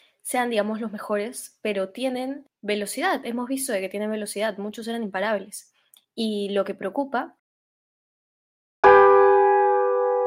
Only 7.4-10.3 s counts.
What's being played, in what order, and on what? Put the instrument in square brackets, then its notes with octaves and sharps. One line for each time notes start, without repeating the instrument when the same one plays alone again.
[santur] G4 B4 G5 G#5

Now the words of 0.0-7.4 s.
sean, digamos, los mejores, pero tienen velocidad. Hemos visto de que tienen velocidad, muchos eran imparables. Y lo que preocupa